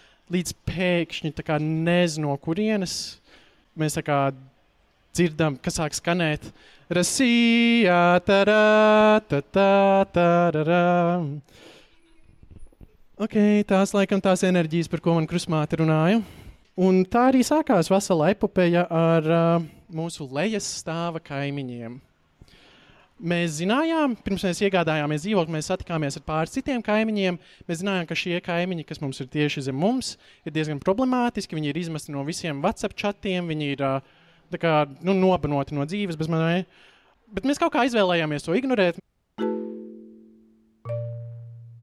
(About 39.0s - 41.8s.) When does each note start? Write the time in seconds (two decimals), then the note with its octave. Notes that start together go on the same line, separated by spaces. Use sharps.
39.38 A3 E4 F#4 G#4 B4 A5
40.85 A#2 D5